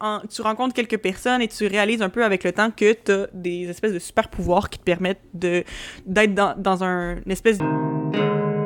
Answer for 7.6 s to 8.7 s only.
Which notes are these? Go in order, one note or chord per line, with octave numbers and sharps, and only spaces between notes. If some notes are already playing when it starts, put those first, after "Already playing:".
Already playing: D2 C3 D#3
D#2 D3 G#3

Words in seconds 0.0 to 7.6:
en, tu rencontres quelques personnes et tu réalises un peu avec le temps que tu as des espèces de super pouvoirs qui te permettent d'être dans, dans un une espèce